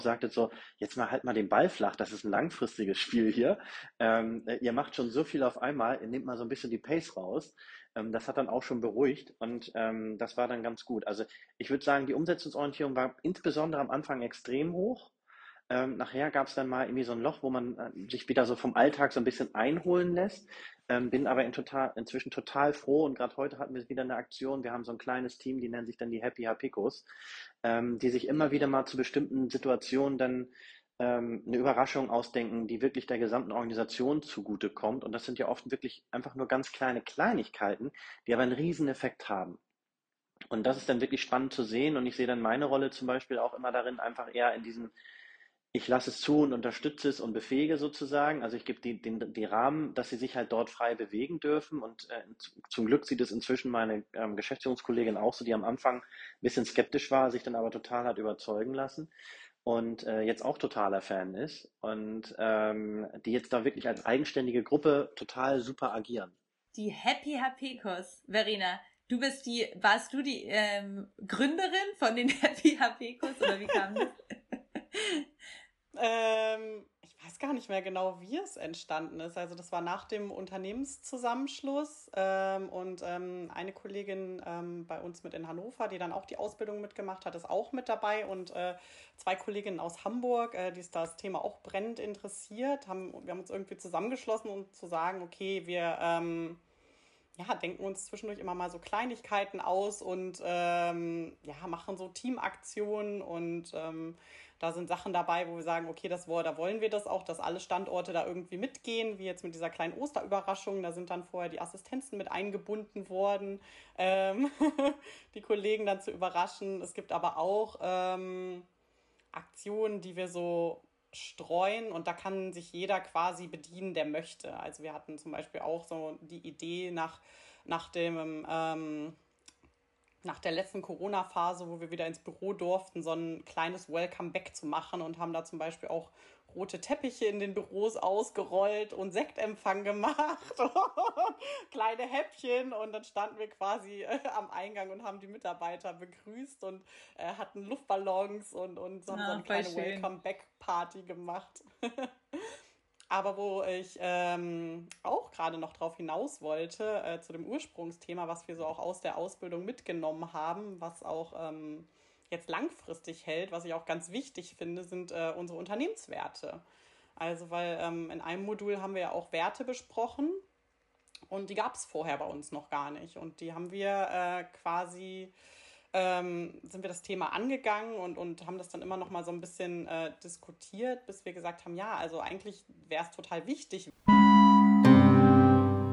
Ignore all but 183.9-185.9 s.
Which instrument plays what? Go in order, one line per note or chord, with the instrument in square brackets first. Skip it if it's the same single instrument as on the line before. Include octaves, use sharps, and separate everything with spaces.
[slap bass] G#3 C#4 [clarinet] B5
[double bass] G2 G3 [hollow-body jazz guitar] C3 [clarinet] C4